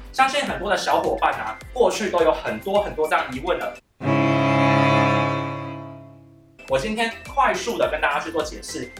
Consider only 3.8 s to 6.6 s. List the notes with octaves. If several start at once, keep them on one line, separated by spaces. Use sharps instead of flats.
G#2 C#3 E4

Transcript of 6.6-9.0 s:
我今天快速的跟大家去做解释。